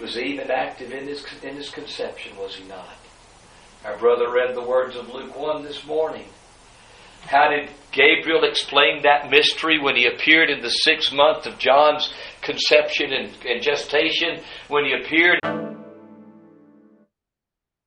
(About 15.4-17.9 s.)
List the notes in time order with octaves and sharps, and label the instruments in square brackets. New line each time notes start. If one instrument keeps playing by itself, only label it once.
[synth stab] G#2 E3 A3 D4